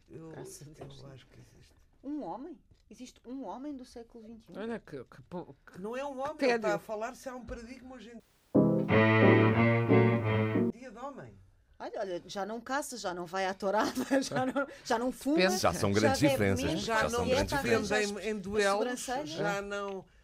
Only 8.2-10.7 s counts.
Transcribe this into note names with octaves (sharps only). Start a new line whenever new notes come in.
C3 E3 G#3
A2
F#3 B3 D4 G4
A#2
A#2 F#3 A3 C#4 F#4 A4
A2
F#3 A#3